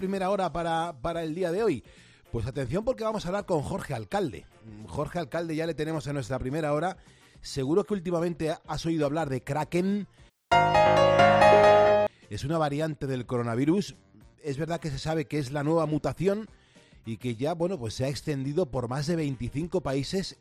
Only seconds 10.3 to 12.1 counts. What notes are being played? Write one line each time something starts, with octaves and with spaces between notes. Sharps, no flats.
G#1 F5 A#5
D#5 G#5
G#1
C#5
G#2 C#5 F5
D#5 G#5
G#3
D#5 G#5
D#5 G#5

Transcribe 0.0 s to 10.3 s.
primera hora para, para el día de hoy? Pues atención porque vamos a hablar con Jorge Alcalde. Jorge Alcalde ya le tenemos en nuestra primera hora. Seguro que últimamente has oído hablar de Kraken.